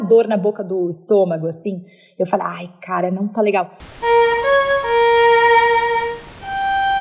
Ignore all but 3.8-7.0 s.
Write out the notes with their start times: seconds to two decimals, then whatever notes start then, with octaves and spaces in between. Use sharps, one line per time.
4.04 A#4
4.44 C#5
4.85 A#4
6.47 G5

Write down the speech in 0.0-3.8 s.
dor na boca do estômago, assim. Eu falei, ai, cara, não tá legal.